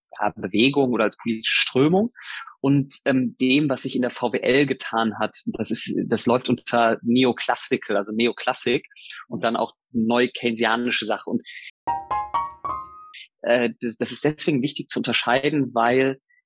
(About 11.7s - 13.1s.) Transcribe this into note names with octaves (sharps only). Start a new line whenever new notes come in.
G5 A#5
G#5 C6
A#5 C#6
C#6
C6 D#6